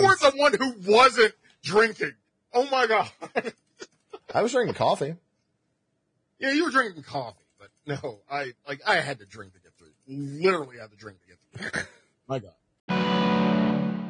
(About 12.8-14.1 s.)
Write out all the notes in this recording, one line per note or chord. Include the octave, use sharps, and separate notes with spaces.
D2 F#3 B4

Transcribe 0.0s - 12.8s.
you were the one who wasn't drinking. Oh my god. I was drinking coffee. yeah, you were drinking coffee, but no, I like I had to drink to get through. Literally I had to drink to get through. my god.